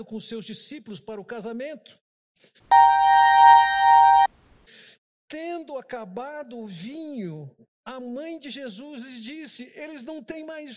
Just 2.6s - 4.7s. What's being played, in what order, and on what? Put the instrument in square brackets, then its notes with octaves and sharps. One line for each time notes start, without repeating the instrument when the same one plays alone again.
[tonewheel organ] G5 A#5